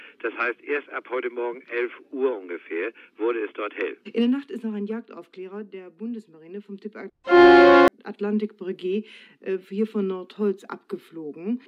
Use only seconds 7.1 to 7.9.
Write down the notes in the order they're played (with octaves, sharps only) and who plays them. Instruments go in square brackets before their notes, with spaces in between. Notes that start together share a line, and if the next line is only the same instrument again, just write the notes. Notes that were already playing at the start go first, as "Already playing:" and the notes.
[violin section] C#4 F#4 C5 [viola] F4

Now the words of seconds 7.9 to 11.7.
Atlantic Breguet äh, hier von Nordholz abgeflogen.